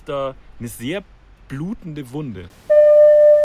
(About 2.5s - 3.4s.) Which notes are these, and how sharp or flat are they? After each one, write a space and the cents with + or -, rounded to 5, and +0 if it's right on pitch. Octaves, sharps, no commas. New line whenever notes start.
D5 +25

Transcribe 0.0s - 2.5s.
da eine sehr blutende Wunde.